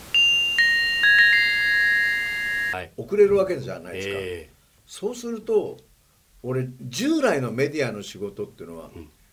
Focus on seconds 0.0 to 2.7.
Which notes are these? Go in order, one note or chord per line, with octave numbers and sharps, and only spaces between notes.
F7
A#6
G#6
A#6
C7